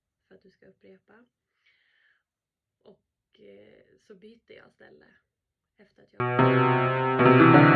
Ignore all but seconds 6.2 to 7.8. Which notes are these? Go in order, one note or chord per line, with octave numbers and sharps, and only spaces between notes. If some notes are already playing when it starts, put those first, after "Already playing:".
Already playing: B2
C3
B2
C3
E3
D3